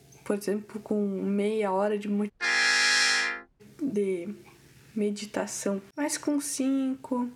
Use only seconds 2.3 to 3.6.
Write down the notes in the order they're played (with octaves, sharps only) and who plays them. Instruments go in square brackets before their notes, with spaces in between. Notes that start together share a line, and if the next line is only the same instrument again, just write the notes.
[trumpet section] G#3 C4 F4 G4 A#4 G#5